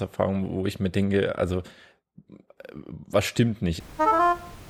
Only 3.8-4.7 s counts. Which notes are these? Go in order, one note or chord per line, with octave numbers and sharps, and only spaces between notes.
D#4
A4
E4
F4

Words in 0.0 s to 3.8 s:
Erfahrung, wo ich mir denke, also was stimmt nicht.